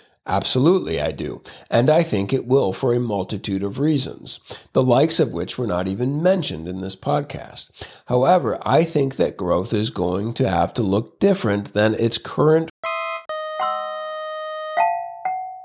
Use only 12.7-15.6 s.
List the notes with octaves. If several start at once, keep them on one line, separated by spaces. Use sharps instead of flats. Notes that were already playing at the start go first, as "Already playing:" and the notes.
E5 C6 D#6
D#5
F#5 C6 E6
F5 F#5 A5
F#5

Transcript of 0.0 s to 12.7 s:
Absolutely, I do. And I think it will for a multitude of reasons, the likes of which were not even mentioned in this podcast. However, I think that growth is going to have to look different than its current